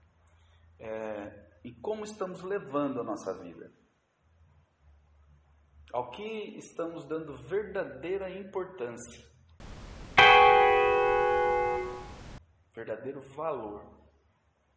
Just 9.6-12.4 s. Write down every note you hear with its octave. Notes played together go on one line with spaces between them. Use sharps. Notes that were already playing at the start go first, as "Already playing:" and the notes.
F#4 G#4 B4 G5